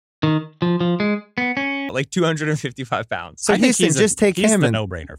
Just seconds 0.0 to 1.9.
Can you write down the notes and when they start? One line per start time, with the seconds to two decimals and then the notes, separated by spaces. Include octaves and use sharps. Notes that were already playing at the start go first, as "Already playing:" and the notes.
0.23 D#3
0.62 F3
0.81 F3
1.00 G#3
1.38 B3
1.57 C#4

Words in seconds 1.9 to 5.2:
at like 255 pounds. so I think Houston, he's a- just take he's him the and no brainer.